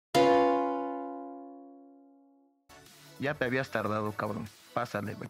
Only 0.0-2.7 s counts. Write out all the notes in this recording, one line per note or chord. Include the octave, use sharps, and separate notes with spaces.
C#4 F4 B4 F5